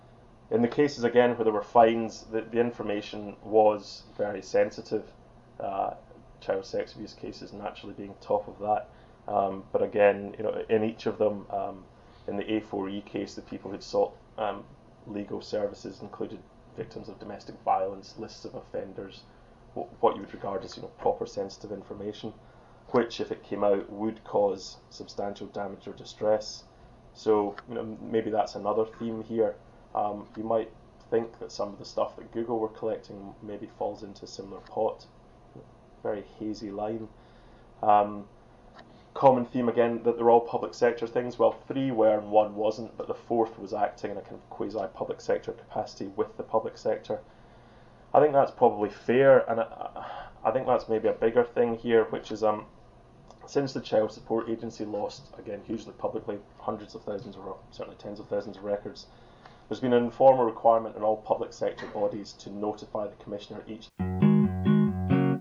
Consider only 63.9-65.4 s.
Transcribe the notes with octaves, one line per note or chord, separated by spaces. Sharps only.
F#2
D#3 G#3 F#4
F#2
D#3 G#3 F#4
F#2
C#3 F#3 A#3